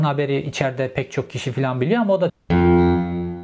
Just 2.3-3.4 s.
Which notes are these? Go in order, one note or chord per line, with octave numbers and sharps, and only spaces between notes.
F2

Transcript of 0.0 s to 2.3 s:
Haber'i içeride pek çok kişi falan biliyor ama Oda